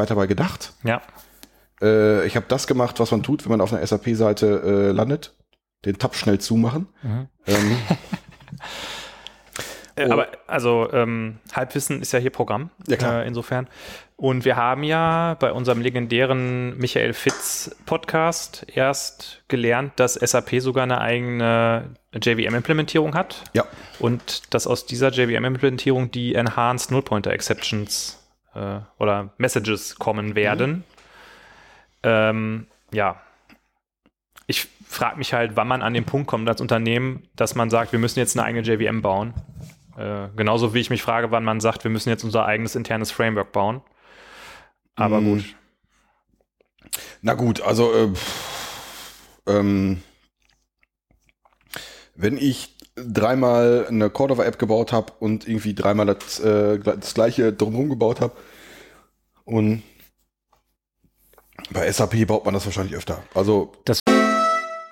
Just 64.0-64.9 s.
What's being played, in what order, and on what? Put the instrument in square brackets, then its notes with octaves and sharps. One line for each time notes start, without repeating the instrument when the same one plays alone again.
[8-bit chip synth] A3 C4 F#4 [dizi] E5